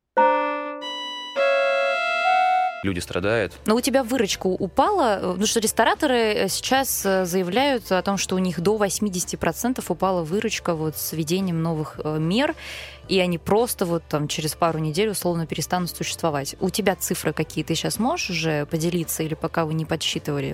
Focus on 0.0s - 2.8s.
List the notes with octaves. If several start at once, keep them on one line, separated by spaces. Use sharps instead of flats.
D4 C5 A#5
B5
C#5 E5 F5
F#5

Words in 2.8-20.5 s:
люди страдают. Но у тебя выручка упала, потому что рестораторы э, сейчас э, заявляют о том, что у них до 80% упала выручка вот с введением новых э, мер, и они просто вот там через пару недель условно перестанут существовать. У тебя цифры какие? Ты сейчас можешь уже поделиться или пока вы не подсчитывали